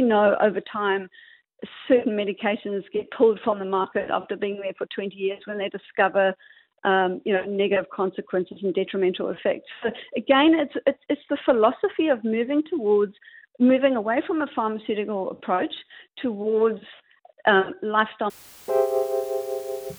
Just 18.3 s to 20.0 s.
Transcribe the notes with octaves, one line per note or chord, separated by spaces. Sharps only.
G4 G#4 C5 E5 G5